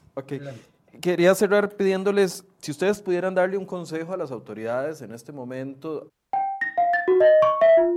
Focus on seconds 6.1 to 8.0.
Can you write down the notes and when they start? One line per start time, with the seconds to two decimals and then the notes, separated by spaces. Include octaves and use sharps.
6.33 G5
6.61 A#6
6.78 F5
6.93 A6
7.08 F#4
7.20 D#5
7.42 C#6
7.61 E5
7.77 F4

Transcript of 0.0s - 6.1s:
Ok. Quería cerrar pidiéndoles si ustedes pudieran darle un consejo a las autoridades en este momento